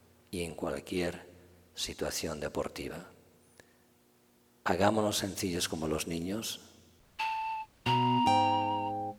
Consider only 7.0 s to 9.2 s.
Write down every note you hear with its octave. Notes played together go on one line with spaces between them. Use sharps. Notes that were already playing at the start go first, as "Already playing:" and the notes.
A5
B2 A#5
G#2 G5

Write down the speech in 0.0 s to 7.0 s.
y en cualquier situación deportiva. hagámonos sencillos como los niños.